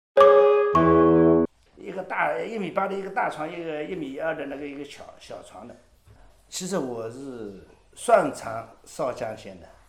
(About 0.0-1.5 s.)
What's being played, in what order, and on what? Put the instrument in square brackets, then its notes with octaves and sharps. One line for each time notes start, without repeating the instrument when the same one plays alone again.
[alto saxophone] G#4 [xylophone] C#5 D6
[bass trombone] E2 [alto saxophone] E3 [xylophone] C#6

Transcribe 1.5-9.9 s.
一个大一米八的一个大床，一个一米二的那个一个小小床的。其实我是擅长烧江鲜的，